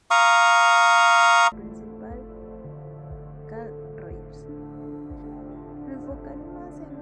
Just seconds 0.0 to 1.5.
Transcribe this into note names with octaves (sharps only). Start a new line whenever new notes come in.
F5 A#5 C#6 D#6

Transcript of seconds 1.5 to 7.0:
principal Carl Rogers. Me enfocaré más en